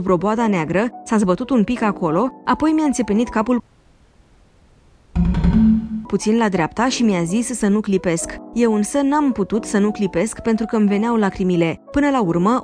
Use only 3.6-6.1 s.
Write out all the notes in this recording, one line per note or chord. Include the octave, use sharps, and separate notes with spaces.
F3
F#3
D#3
F#3
A3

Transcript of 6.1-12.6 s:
puțin la dreapta și mi-a zis să nu clipesc. Eu însă n-am putut să nu clipesc pentru că îmi veneau lacrimile. Până la urmă,